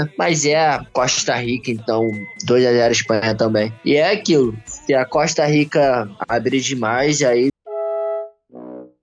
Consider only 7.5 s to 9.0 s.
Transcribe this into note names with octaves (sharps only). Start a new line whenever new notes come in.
G#4 E5
B1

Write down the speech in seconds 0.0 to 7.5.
mas é Costa Rica, então 2 a 0 Espanha também. E é aquilo. Se a Costa Rica abrir demais, aí,